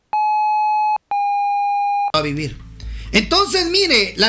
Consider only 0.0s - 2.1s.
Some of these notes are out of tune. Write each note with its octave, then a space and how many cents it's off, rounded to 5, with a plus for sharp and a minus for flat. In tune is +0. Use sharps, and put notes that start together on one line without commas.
G#5 +40
G#5 -40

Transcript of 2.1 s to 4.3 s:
a vivir. Entonces, mire, la